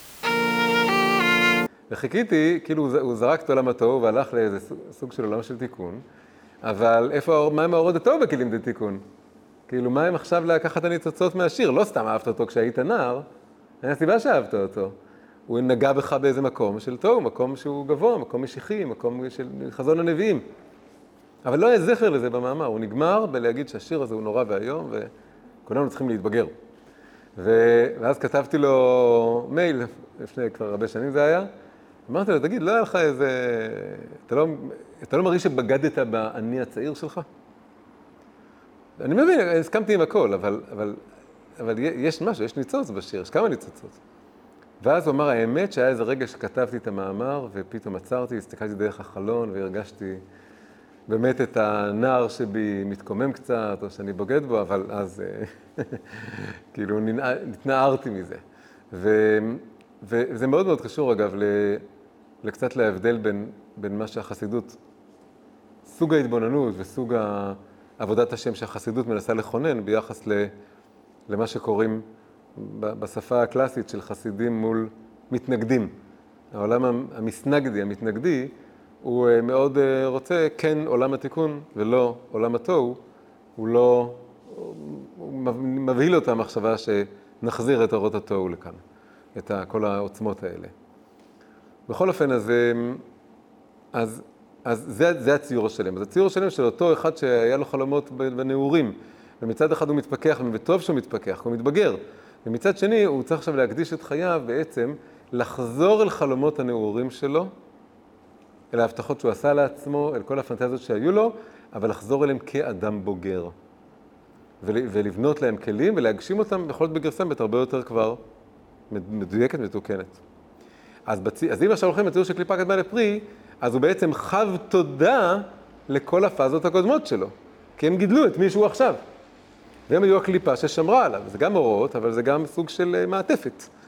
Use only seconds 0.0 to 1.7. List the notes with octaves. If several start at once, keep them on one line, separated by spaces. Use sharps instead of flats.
D3 F3 A#3 A#4
G4
F4